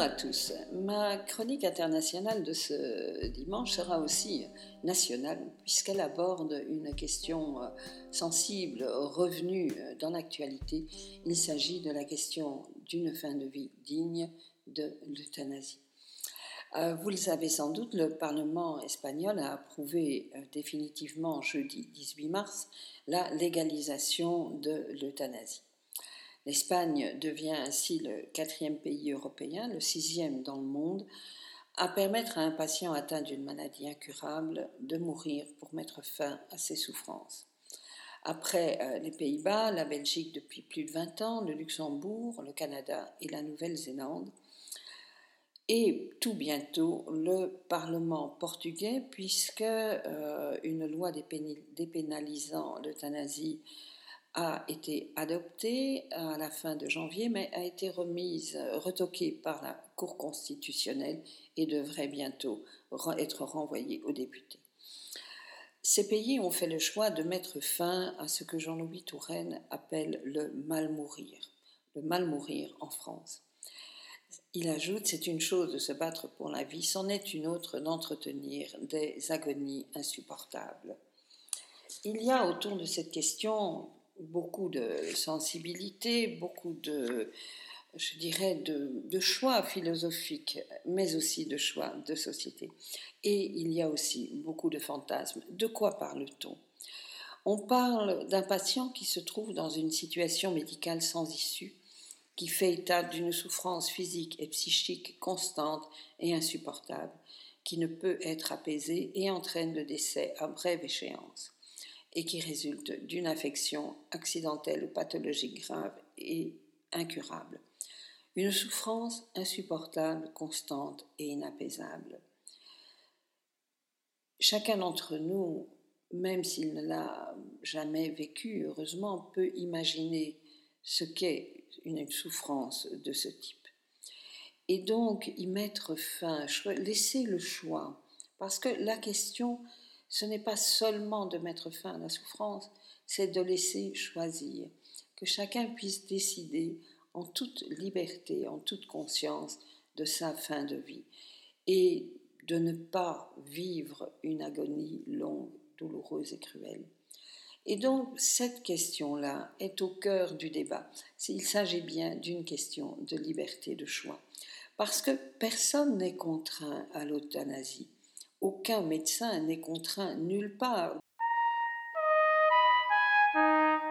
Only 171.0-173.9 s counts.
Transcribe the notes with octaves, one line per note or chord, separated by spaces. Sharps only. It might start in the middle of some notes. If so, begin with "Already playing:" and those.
A#5
D#5
B5
G#5
D#4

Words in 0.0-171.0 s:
à tous. Ma chronique internationale de ce dimanche sera aussi nationale puisqu'elle aborde une question euh, sensible revenue euh, dans l'actualité. Il s'agit de la question d'une fin de vie digne de l'euthanasie. Euh, Vous le savez sans doute, le Parlement espagnol a approuvé définitivement jeudi 18 mars la légalisation de l'euthanasie. L'Espagne devient ainsi le quatrième pays européen, le sixième dans le monde, à permettre à un patient atteint d'une maladie incurable de mourir pour mettre fin à ses souffrances. Après euh, les Pays-Bas, la Belgique depuis plus de 20 ans, le Luxembourg, le Canada et la Nouvelle-Zélande, et tout bientôt le Parlement portugais, puisque euh, une loi dépénalisant l'euthanasie a été adoptée à la fin de janvier, mais a été remise, euh, retoquée par la Cour constitutionnelle et devrait bientôt re- être renvoyée aux députés. Ces pays ont fait le choix de mettre fin à ce que Jean-Louis Touraine appelle le mal mourir, le mal mourir en France. Il ajoute, c'est une chose de se battre pour la vie, c'en est une autre d'entretenir des agonies insupportables. Il y a autour de cette question beaucoup de sensibilité, beaucoup de, de choix philosophiques, mais aussi de choix de société. Et il y a aussi beaucoup de fantasmes. De quoi parle-t-on? On parle d'un patient qui se trouve dans une situation médicale sans issue, qui fait état d'une souffrance physique et psychique constante et insupportable, qui ne peut être apaisée et entraîne le décès à brève échéance et qui résulte d'une affection accidentelle ou pathologique grave et incurable. Une souffrance insupportable, constante et inapaisable. Chacun d'entre nous, même s'il ne l'a jamais vécu, heureusement, peut imaginer ce qu'est une souffrance de ce type. Et donc y mettre fin, laisser le choix, parce que la question, ce n'est pas seulement de mettre fin à la souffrance, c'est de laisser choisir, que chacun puisse décider en toute liberté, en toute conscience de sa fin de vie, et de ne pas vivre une agonie longue, douloureuse et cruelle. Et donc, cette question-là est au cœur du débat. Il s'agit bien d'une question de liberté de choix. Parce que personne n'est contraint à l'euthanasie. Aucun médecin n'est contraint nulle part